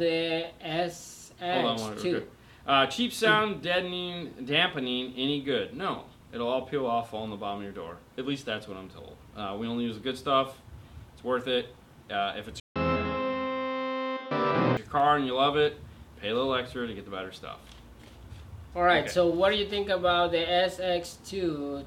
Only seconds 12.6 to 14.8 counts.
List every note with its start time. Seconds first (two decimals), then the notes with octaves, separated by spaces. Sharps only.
12.76 E2 G#3 C4 E6
13.05 C4
14.31 D3 A#3 G4 B4 D5 E5
14.54 B2 E3 F#3 G#3 C4 D#4